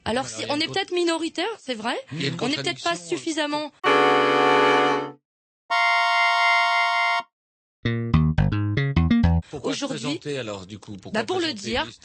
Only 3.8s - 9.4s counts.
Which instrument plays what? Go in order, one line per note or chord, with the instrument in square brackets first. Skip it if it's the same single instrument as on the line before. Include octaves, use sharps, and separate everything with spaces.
[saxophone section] C#3 B3 D4 F#4 G#4 A4
[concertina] F5 A#5 C6 C#6
[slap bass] A#2
D#2
G1
G#2
C#3
E2
A#3
E2